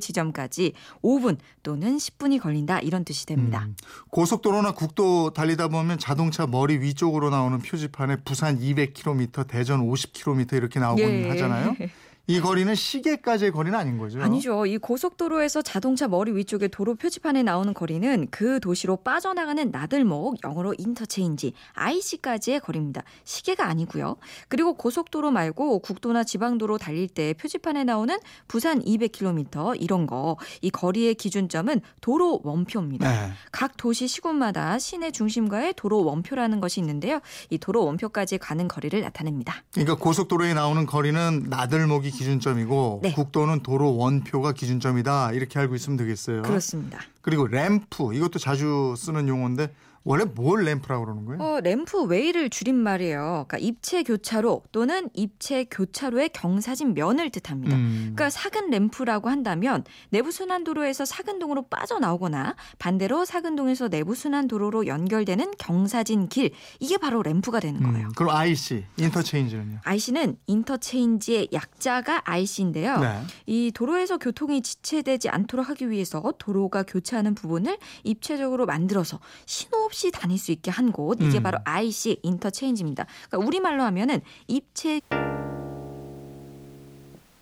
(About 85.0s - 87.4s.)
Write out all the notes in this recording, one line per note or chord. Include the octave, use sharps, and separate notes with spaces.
C#2 D4 A#4 A5